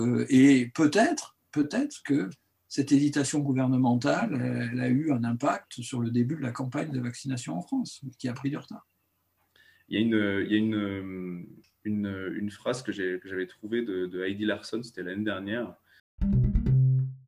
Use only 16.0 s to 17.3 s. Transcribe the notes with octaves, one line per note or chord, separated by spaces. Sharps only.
G3
B2
G#3
A#3
C3